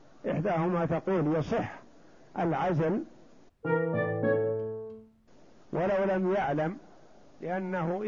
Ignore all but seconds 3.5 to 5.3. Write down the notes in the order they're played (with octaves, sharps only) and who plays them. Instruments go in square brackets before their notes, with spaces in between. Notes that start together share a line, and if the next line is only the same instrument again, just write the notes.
[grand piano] E3 [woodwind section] A#4
[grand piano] A2 [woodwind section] D5
[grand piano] A3 [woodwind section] C#5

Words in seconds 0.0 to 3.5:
إحداهما تقول يصح العزل